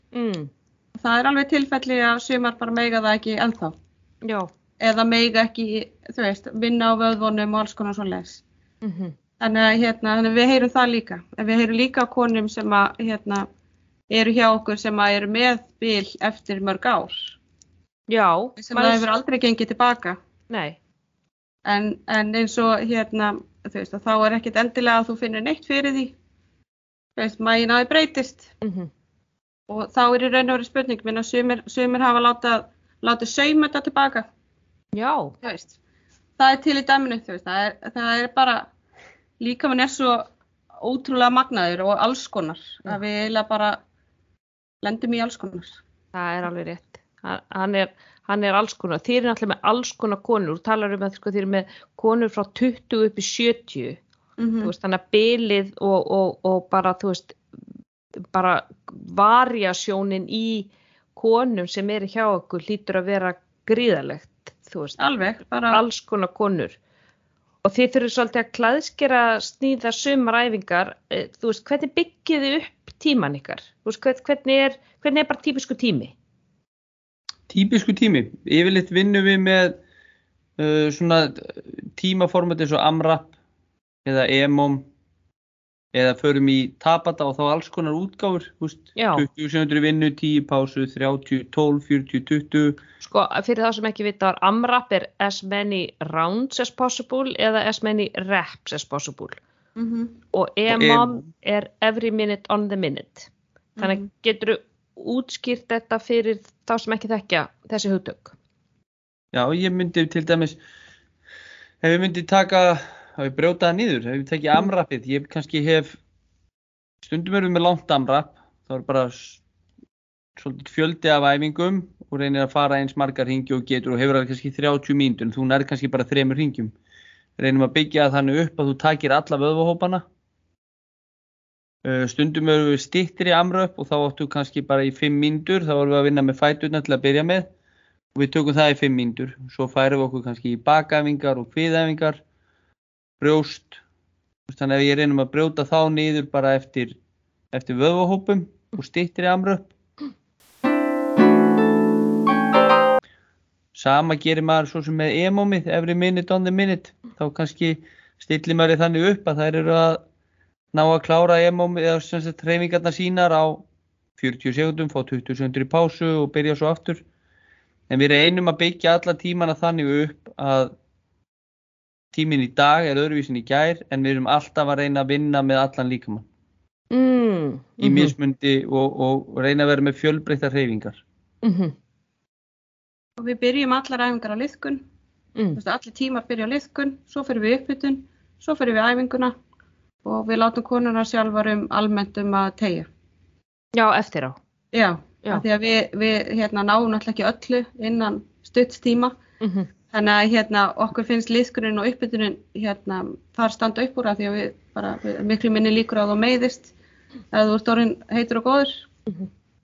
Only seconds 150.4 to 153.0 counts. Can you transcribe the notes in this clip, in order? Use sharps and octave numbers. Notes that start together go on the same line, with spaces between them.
C4 D4 E4
E3 A3 C#4 D4 F#4 B5
A4
C#4 G5 C#6
G4 B4 C5 D5 A#5 E6
G5 A#5 C6 D#6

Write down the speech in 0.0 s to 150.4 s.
mm. Það er alveg tilfelli að sumar bara meiga það ekki ennþá. Já. Eða meiga ekki, þú veist, vinna á vöðvonum og alls konar svoleiðis. Mm Þannig að hérna, við heyrum það líka. En við heyrum líka konum sem að hérna, eru hjá okkur sem að eru með bíl eftir mörg ár. Já. Sem það hefur aldrei gengið tilbaka. Nei. En, en eins og hérna, þú veist, að þá er ekkit endilega að þú finnir neitt fyrir því. Þú veist, mægin aðeins breytist. Mm Og þá er í raun og verið spurning, minna sumir, sumir hafa látað, látið sauma þetta tilbaka. Já. Þú veist, það er til í dæminu, þú veist, það er, það er bara, líka mann er svo ótrúlega magnaður og alls konar. Að við eiginlega bara lendum í alls konar. Það er alveg rétt. Hann- er, hann er alls konar. Þið eru náttúrulega með alls konar konur. Þú talar um að sko, þið eru með konur frá 20 upp í 70. Mm Þú veist, þannig að bylið og, og, og bara, þú veist, bara variasjónin í konum sem eru hjá okkur hlýtur að vera gríðalegt, veist, Alveg, bara, alls konar konur. Og þið þurfum svolítið að klæðskera sníða sumar æfingar, eh, þú veist, hvernig byggið þið upp tíman ykkar? Veist, hvern- hvernig er, hvernig er bara típisku tími? Típisku tími. Yfirleitt vinnum við með uh, svona tímaformat eins og AMRAP eða EMOM eða förum í Tabata og þá alls konar útgáfur, þú veist, Já. 20 sekundur í vinnu, 10 pásu, 30, 12, 40, 20. Sko, fyrir það sem ekki vita, AMRAP er as many rounds as possible eða as many reps as possible. Mm Og EMOM er every minute on the minute. Þannig Mhm. getur þú útskýrt þetta fyrir þá sem ekki þekkja þessi hugtök. Já, ég myndi til dæmis, ef ég myndi taka, ef ég brjóta það niður, ef ég teki AMRAPið, ég kannski hef, stundum erum við með langt AMRAP, þá er bara svolítið fjöldi af æfingum og reynir að fara eins margar ringi og getur og hefur það kannski 30 mínútur, en þú nær kannski bara þremur ringjum. Reynum að byggja þannig upp að þú takir alla vöðvahópana. Uh, Stundum erum við stittir í AMRAP og þá áttu kannski bara í 5 mínútur, þá erum við að vinna með fæturna til að byrja með og við tökum það í 5 mínútur. Svo færum við okkur kannski í bakæfingar og kviðæfingar, brjóst. Þannig að ég reynum að brjóta þá niður bara eftir, eftir vöðvahópum og stittir í amröp.